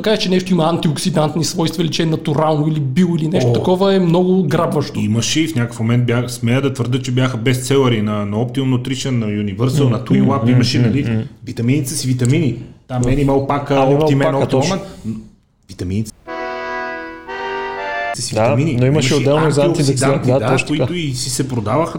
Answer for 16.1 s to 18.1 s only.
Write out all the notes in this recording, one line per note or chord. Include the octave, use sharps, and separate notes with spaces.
B3 E4 F#4
B3 G4 A#5
D5 F5 A5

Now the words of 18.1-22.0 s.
си Да, витамини. но имаше отделно за антиоксиданти, антидексидранти, да, така. които и си се продаваха